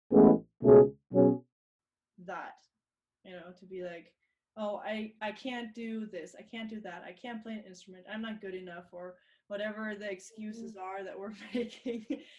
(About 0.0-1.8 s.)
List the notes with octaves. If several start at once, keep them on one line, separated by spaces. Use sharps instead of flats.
A1 A2 G#3 B3
C#2 B2 A3 C#4 G#4
B2 F#3 C#4 G#4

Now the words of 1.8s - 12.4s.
that you know to be like oh i i can't do this i can't do that i can't play an instrument i'm not good enough or whatever the excuses mm-hmm. are that we're making